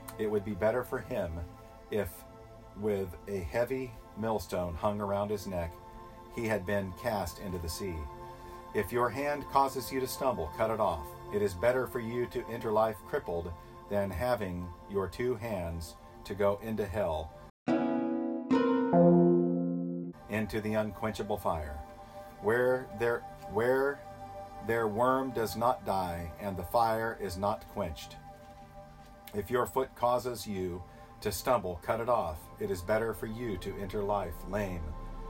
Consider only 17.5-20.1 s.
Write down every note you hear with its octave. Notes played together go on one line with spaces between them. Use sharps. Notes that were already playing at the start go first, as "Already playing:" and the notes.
B3 C#4 E4
C4 A#4 B4
F3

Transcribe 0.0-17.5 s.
it would be better for him if, with a heavy millstone hung around his neck, he had been cast into the sea. If your hand causes you to stumble, cut it off. It is better for you to enter life crippled than having your two hands to go into hell,